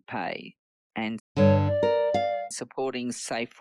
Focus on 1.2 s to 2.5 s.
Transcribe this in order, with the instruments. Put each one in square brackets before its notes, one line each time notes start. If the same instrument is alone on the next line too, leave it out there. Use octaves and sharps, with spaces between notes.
[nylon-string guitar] G2 D3 [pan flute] C#5
[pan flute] D5
[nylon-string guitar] A#4
F5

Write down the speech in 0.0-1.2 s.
pay. And